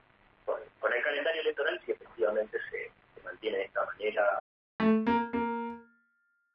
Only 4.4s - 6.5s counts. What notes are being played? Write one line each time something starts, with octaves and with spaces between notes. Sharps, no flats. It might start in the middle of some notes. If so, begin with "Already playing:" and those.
A3
A#3
A#3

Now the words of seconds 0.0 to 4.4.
con, con el calendario electoral, si efectivamente se, se mantiene de esta manera